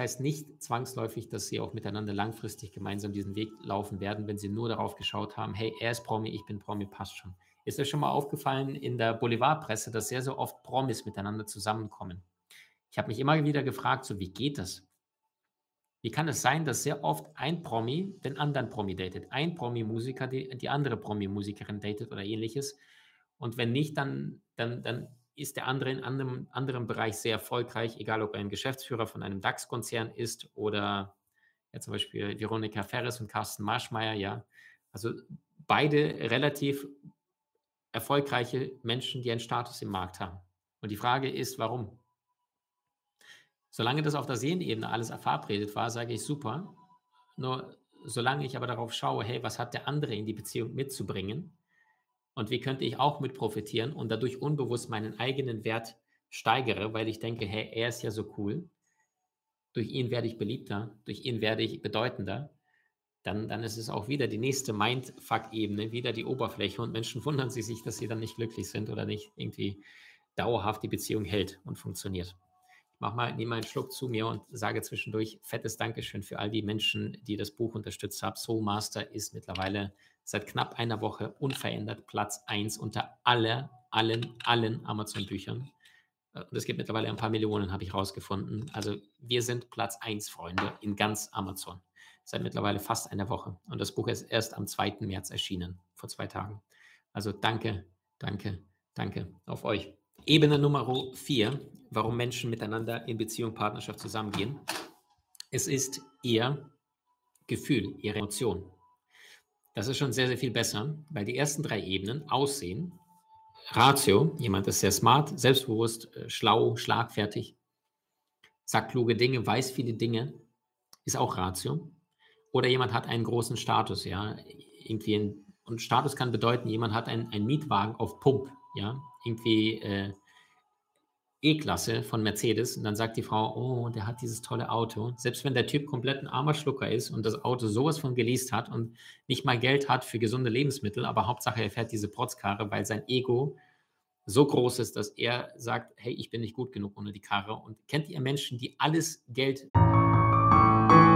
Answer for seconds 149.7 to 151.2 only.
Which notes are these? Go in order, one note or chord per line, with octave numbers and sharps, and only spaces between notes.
A1 A#5
C#6
A1 C#6
D6
A2 C#6
E3 C#6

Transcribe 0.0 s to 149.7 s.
heißt nicht zwangsläufig, dass sie auch miteinander langfristig gemeinsam diesen Weg laufen werden, wenn sie nur darauf geschaut haben, hey, er ist Promi, ich bin Promi, passt schon. Ist euch schon mal aufgefallen in der Boulevardpresse, dass sehr, sehr oft Promis miteinander zusammenkommen? Ich habe mich immer wieder gefragt, so wie geht das? Wie kann es sein, dass sehr oft ein Promi den anderen Promi datet? Ein Promi-Musiker die, die andere Promi-Musikerin datet oder ähnliches. Und wenn nicht, dann, dann, dann ist der andere in einem anderen Bereich sehr erfolgreich, egal ob er ein Geschäftsführer von einem DAX-Konzern ist oder ja, zum Beispiel Veronika Ferres und Carsten Marschmeier, ja. Also beide relativ erfolgreiche Menschen, die einen Status im Markt haben. Und die Frage ist, warum? Solange das auf der Seelenebene alles verabredet war, sage ich super. Nur solange ich aber darauf schaue, hey, was hat der andere in die Beziehung mitzubringen, und wie könnte ich auch mit profitieren und dadurch unbewusst meinen eigenen Wert steigere, weil ich denke, hey, er ist ja so cool, durch ihn werde ich beliebter, durch ihn werde ich bedeutender, dann, dann ist es auch wieder die nächste Mindfuck-Ebene, wieder die Oberfläche und Menschen wundern sich, dass sie dann nicht glücklich sind oder nicht irgendwie dauerhaft die Beziehung hält und funktioniert mach mal, nehme mal einen Schluck zu mir und sage zwischendurch fettes Dankeschön für all die Menschen, die das Buch unterstützt haben. Soul Master ist mittlerweile seit knapp einer Woche unverändert Platz 1 unter alle, allen, allen Amazon-Büchern. Äh, und es gibt mittlerweile ein paar Millionen, habe ich rausgefunden. Also wir sind Platz 1, Freunde, in ganz Amazon. Seit mittlerweile fast einer Woche. Und das Buch ist erst am 2. März erschienen, vor zwei Tagen. Also danke, danke, danke auf euch. Ebene Nummer vier, warum Menschen miteinander in Beziehung, Partnerschaft zusammengehen. Es ist ihr Gefühl, ihre Emotion. Das ist schon sehr, sehr viel besser, weil die ersten drei Ebenen, Aussehen, Ratio, jemand ist sehr smart, selbstbewusst, äh, schlau, schlagfertig, sagt kluge Dinge, weiß viele Dinge, ist auch Ratio. Oder jemand hat einen großen Status, ja, irgendwie ein, und Status kann bedeuten, jemand hat einen, einen Mietwagen auf Pump, ja, irgendwie äh, E-Klasse von Mercedes und dann sagt die Frau, oh, der hat dieses tolle Auto. Selbst wenn der Typ komplett ein armer Schlucker ist und das Auto sowas von geleast hat und nicht mal Geld hat für gesunde Lebensmittel, aber Hauptsache er fährt diese Protzkarre, weil sein Ego so groß ist, dass er sagt, hey, ich bin nicht gut genug ohne die Karre. Und kennt ihr Menschen, die alles Geld,